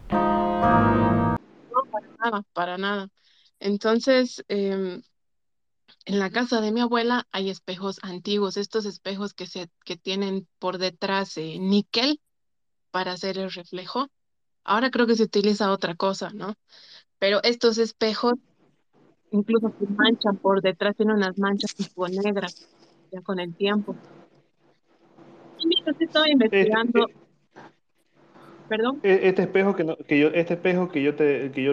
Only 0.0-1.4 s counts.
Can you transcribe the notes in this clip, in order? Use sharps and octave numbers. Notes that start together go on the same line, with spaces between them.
F3 G#3 D#4
G#1 A#2 E3 F3 A#3 D#4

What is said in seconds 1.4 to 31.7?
no, para nada, para nada. Entonces, em, en la casa de mi abuela hay espejos antiguos, estos espejos que, se, que tienen por detrás eh, níquel para hacer el reflejo. Ahora creo que se utiliza otra cosa, ¿no? Pero estos espejos incluso se manchan por detrás, tienen unas manchas tipo negras ya con el tiempo. Y mientras estaba investigando, Este, perdón, e- este espejo que, no- que yo, este espejo que yo, te, que yo